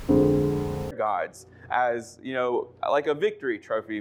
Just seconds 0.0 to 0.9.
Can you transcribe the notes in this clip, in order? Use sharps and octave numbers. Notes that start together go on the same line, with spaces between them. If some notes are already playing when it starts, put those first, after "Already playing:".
F2 D3 G#3